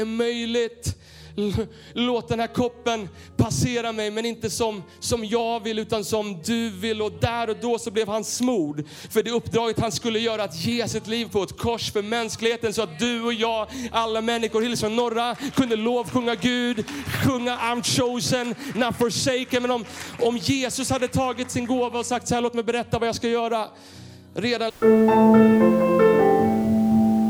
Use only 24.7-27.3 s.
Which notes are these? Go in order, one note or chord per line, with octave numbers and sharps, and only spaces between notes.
A3 A4
A3 A5
A2 A4
F3 C5
C5
F3
A4
D4
G4
A2
A2
A2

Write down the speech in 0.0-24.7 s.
är möjligt Låt den här koppen passera mig, men inte som, som jag vill, utan som du vill. Och där och då så blev han smord för det uppdraget han skulle göra, att ge sitt liv på ett kors för mänskligheten, så att du och jag, alla människor, Hillsong Norra, kunde lovsjunga Gud, sjunga I'm chosen, not forsaken. Men om, om Jesus hade tagit sin gåva och sagt så här, låt mig berätta vad jag ska göra. Redan